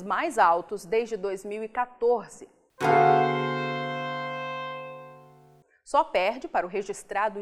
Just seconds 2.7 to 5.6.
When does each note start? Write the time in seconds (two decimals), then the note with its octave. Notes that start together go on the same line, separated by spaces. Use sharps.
2.81 D3 B3 F#4 G#4 A4 C5 F5